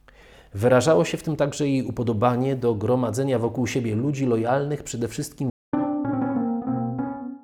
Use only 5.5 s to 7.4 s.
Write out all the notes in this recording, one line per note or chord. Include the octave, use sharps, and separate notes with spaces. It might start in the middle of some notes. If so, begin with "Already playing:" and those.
C4 D4
A#2 C#4
C4
B3 C#4
A#3 C4
B3
B2 A#3 C4
B3 C#4